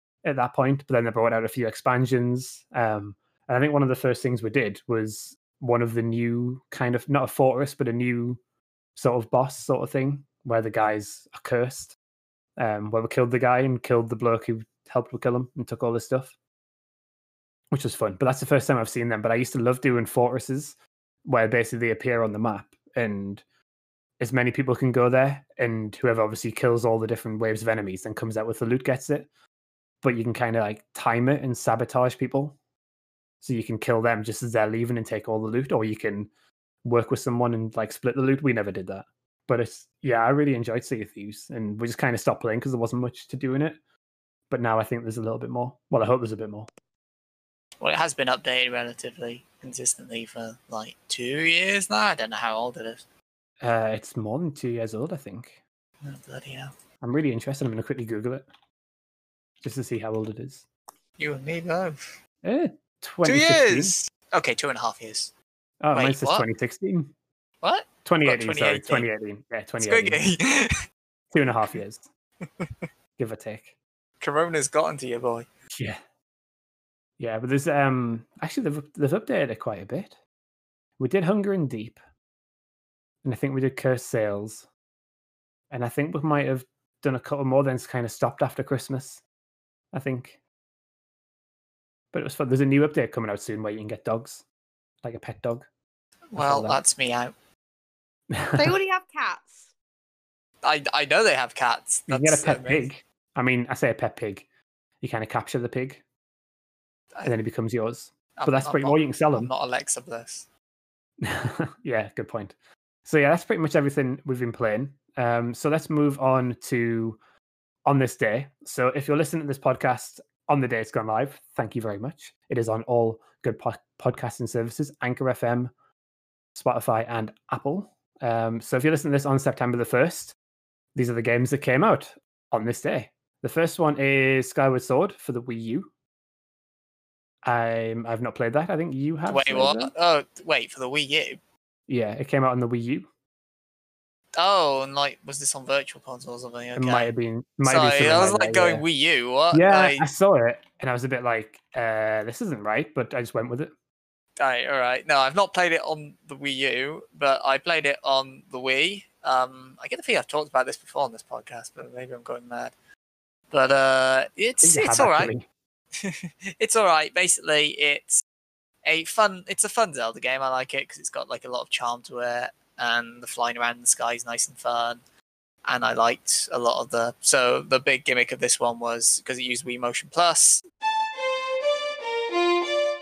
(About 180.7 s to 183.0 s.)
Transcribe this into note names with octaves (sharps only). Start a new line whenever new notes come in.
A5
C5
D5
A#4
F4
D5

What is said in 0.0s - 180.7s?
at that point. But then they brought out a few expansions. Um, and I think one of the first things we did was one of the new kind of not a fortress, but a new sort of boss sort of thing where the guys are cursed. Um, where we killed the guy and killed the bloke who helped we kill him and took all his stuff, which was fun. But that's the first time I've seen them. But I used to love doing fortresses where basically they appear on the map and as many people can go there, and whoever obviously kills all the different waves of enemies and comes out with the loot gets it. But you can kind of like time it and sabotage people, so you can kill them just as they're leaving and take all the loot, or you can work with someone and like split the loot. We never did that, but it's yeah, I really enjoyed Sea of Thieves, and we just kind of stopped playing because there wasn't much to do in it. But now I think there's a little bit more. Well, I hope there's a bit more. Well, it has been updated relatively consistently for like two years now. I don't know how old it is. Uh, it's more than two years old, I think. Oh, bloody hell. I'm really interested. I'm going to quickly Google it just to see how old it is. You and me both. Eh, Two years. Okay, two and a half years. Oh, Wait, mine says what? 2016. What? 2018, sorry. 2018. 2018. Yeah, 2018. Two and a half years. Give or take. Corona's gotten to you, boy. Yeah. Yeah, but there's um actually they've they've updated it quite a bit. We did Hungering Deep. And I think we did Cursed Sails. And I think we might have done a couple more then it's kind of stopped after Christmas. I think. But it was fun. There's a new update coming out soon where you can get dogs. Like a pet dog. Well, that. that's me out. They already have cats. I, I know they have cats. you can get a pet amazing. pig. I mean, I say a pet pig. You kind of capture the pig and then it becomes yours. I'm- But that's I'm pretty not- well, you can sell I'm them. not Alexa Bliss. yeah, good point. So yeah, that's pretty much everything we've been playing. Um, so let's move on to on this day. So if you're listening to this podcast on the day it's gone live, thank you very much. It is on all good po- podcasting services: Anchor FM, Spotify, and Apple. Um, so if you're listening to this on September the first, these are the games that came out on this day. The first one is Skyward Sword for the Wii U. I've not played that. I think you have. Wait, what? that? Oh, wait, for the Wii U? Yeah, it came out on the Wii U. Oh, and like, was this on virtual console or something? Okay. It might have been. Might have been Sorry, I was like like going Wii U. What? Yeah, Like, I saw it and I was a bit like, uh, "This isn't right," but I just went with it. Right, all right. No, I've not played it on the Wii U, but I played it on the Wii. Um, I get the feeling I've talked about this before on this podcast, but maybe I'm going mad. But uh, it's it's all right. it's all right. Basically, it's a fun. It's a fun Zelda game. I like it because it's got like a lot of charm to it, and the flying around in the sky is nice and fun. And I liked a lot of the. So the big gimmick of this one was because it used Wii Motion Plus.